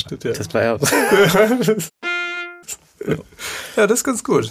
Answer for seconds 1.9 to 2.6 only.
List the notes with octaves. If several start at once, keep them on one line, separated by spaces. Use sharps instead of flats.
F4